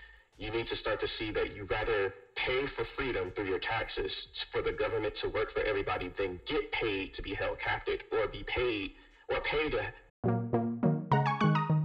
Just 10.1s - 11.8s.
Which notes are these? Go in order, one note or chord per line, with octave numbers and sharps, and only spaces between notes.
A#2 F#3 A#3
A#2 A#3
D#3 F#3 A#3
C#3 G#3 F#5 A#5
G#5 C#6
D#3 G#3 C#6 F#6
A#5 D#6
D#3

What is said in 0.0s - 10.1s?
You need to start to see that you rather pay for freedom through your taxes for the government to work for everybody than get paid to be held captive or be paid or pay to